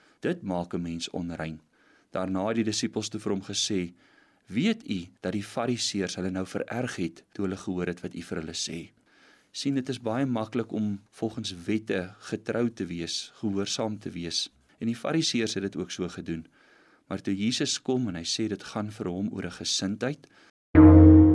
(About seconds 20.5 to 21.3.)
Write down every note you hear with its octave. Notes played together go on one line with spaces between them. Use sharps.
F2 D#3 D4 D#4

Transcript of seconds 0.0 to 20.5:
dit maak 'n mens onrein." Daarna het die disippels toe vir hom gesê: "Weet u dat die Fariseërs hulle nou vererg het toe hulle gehoor het wat u vir hulle sê?" sien dit is baie maklik om volgens wette getrou te wees, gehoorsaam te wees. En die Fariseërs het dit ook so gedoen. Maar toe Jesus kom en hy sê dit gaan vir hom oor 'n gesindheid,